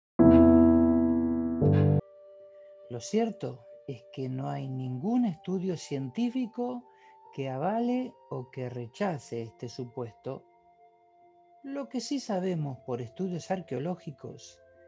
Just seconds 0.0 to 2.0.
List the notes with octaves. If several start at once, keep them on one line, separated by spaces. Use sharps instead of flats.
E2 C3 E3 E4
G2 D3